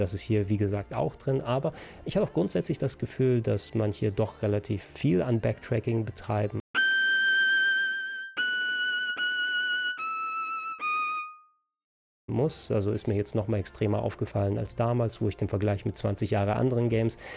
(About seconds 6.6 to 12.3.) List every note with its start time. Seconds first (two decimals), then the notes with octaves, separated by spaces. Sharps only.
6.75 G6
8.37 F#6
9.18 F#6
9.99 E6
10.80 D#6